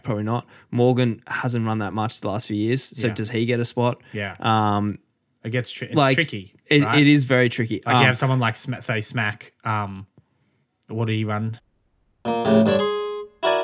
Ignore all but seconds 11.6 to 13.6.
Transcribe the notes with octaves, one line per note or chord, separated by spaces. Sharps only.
A#2 A#3
A#1 A2 C#3 G4
G2 D3 D4 C#5
G#4 C6
E4 F#4 A#4 D5 G#5